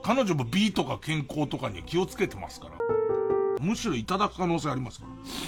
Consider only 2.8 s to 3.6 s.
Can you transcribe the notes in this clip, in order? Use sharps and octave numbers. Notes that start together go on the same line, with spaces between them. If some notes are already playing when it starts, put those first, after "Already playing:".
Already playing: A#4
A4
G4
G4